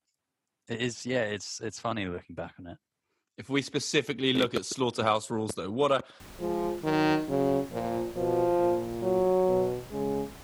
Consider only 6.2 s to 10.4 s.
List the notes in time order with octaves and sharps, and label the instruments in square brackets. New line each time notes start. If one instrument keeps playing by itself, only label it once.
[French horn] F3 [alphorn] G#3
[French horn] D#3 [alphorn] F#3
[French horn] C#3 [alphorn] F#3
[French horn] A#2 [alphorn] F3
[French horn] B2 [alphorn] F3
[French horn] A#2
[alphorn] F#3
[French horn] B2
[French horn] C#3 [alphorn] G#3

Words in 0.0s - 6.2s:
it is yeah, it's it's funny looking back on it. If we specifically look at Slaughterhouse Rulez, though, what a